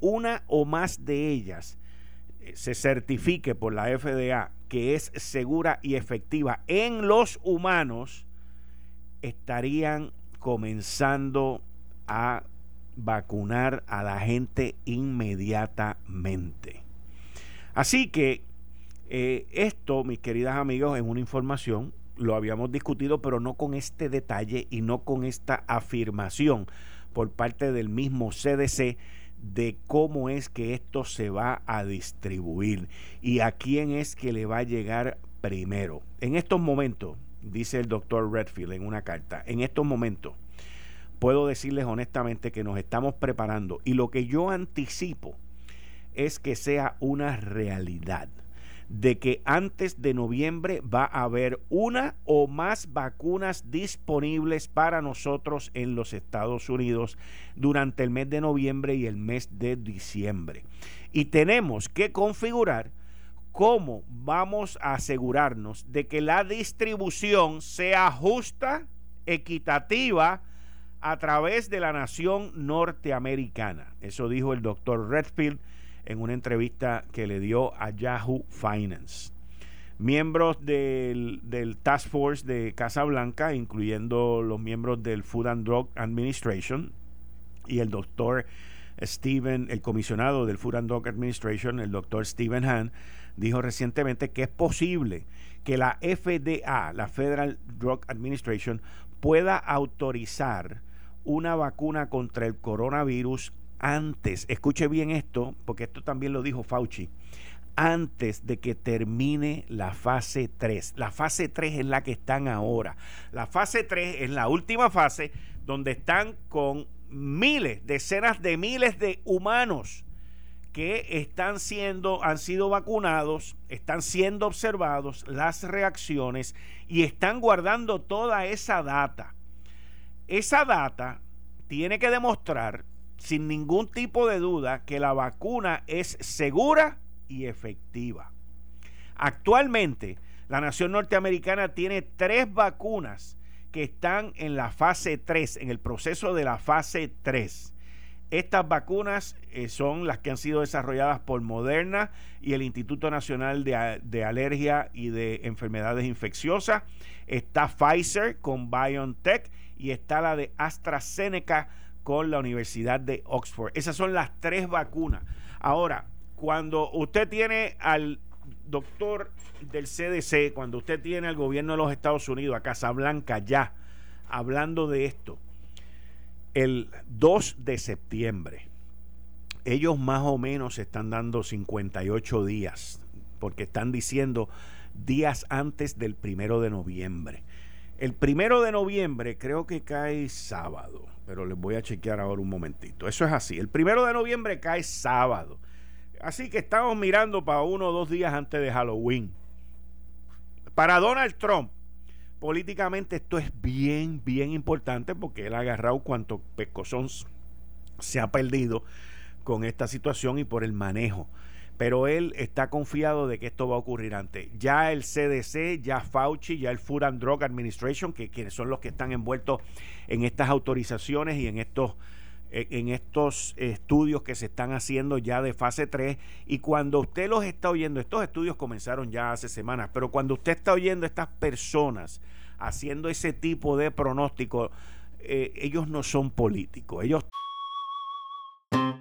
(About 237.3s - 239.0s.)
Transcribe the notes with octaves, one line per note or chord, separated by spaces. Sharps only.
C#6
C3 C6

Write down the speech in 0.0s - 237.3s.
una o más de ellas eh, se certifique por la FDA que es segura y efectiva en los humanos, estarían comenzando a vacunar a la gente inmediatamente. Así que eh, esto, mis queridas amigos, es una información, lo habíamos discutido, pero no con este detalle y no con esta afirmación por parte del mismo CDC de cómo es que esto se va a distribuir y a quién es que le va a llegar primero. En estos momentos, dice el doctor Redfield en una carta, en estos momentos puedo decirles honestamente que nos estamos preparando y lo que yo anticipo es que sea una realidad de que antes de noviembre va a haber una o más vacunas disponibles para nosotros en los Estados Unidos durante el mes de noviembre y el mes de diciembre. Y tenemos que configurar cómo vamos a asegurarnos de que la distribución sea justa, equitativa, a través de la nación norteamericana. Eso dijo el doctor Redfield en una entrevista que le dio a Yahoo Finance. Miembros del, Task Force de Casa Blanca, incluyendo los miembros del Food and Drug Administration y el doctor Steven, el comisionado del Food and Drug Administration, el doctor Stephen Hahn, dijo recientemente que es posible que la FDA, la Federal Drug Administration, pueda autorizar una vacuna contra el coronavirus antes, escuche bien esto, porque esto también lo dijo Fauci, antes de que termine la fase 3. La fase 3 es la que están ahora. La fase 3 es la última fase donde están con miles, decenas de miles de humanos que están siendo, han sido vacunados, están siendo observados las reacciones y están guardando toda esa data. Esa data tiene que demostrar sin ningún tipo de duda que la vacuna es segura y efectiva. Actualmente, la nación norteamericana tiene tres vacunas que están en la fase 3, en el proceso de la fase 3. Estas vacunas eh, son las que han sido desarrolladas por Moderna y el Instituto Nacional de, de, Alergia y de Enfermedades Infecciosas. Está Pfizer con BioNTech y está la de AstraZeneca con la Universidad de Oxford. Esas son las tres vacunas. Ahora, cuando usted tiene al doctor del CDC, cuando usted tiene al gobierno de los Estados Unidos, a Casablanca ya, hablando de esto, el 2 de septiembre, ellos más o menos están dando 58 días, porque están diciendo días antes del primero de noviembre. El primero de noviembre creo que cae sábado pero les voy a chequear ahora un momentito. Eso es así. El primero de noviembre cae sábado. Así que estamos mirando para uno o dos días antes de Halloween. Para Donald Trump, políticamente esto es bien, bien importante porque él ha agarrado cuanto pescozón se ha perdido con esta situación y por el manejo pero él está confiado de que esto va a ocurrir antes. Ya el CDC, ya Fauci, ya el Food and Drug Administration, que, quienes son los que están envueltos en estas autorizaciones y en estos eh, en estos estudios que se están haciendo ya de fase 3 y cuando usted los está oyendo, estos estudios comenzaron ya hace semanas, pero cuando usted está oyendo a estas personas haciendo ese tipo de pronóstico, eh, ellos no son políticos. Ellos